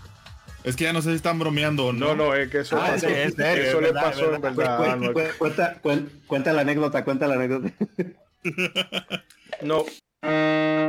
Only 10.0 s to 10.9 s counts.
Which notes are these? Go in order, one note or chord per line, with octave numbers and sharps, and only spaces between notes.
D#3